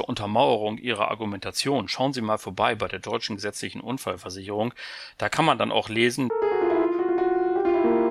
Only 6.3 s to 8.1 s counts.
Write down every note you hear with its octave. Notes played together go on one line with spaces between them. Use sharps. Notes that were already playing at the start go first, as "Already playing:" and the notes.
Already playing: A4 A#4
G#4
F#4
F4
E4
F4
F#4
F4
F#4
G4
F4
E4
A#3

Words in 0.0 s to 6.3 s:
Untermauerung ihrer Argumentation. Schauen Sie mal vorbei bei der deutschen gesetzlichen Unfallversicherung. Da kann man dann auch lesen,